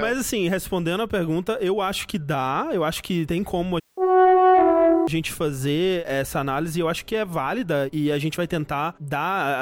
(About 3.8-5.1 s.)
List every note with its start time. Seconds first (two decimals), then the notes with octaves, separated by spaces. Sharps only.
3.99 F#4
4.27 F#4
4.57 E4